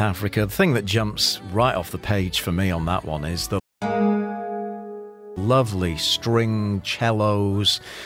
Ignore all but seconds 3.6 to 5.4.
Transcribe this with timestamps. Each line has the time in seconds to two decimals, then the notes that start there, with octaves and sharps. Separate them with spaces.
3.82 G#3 A#3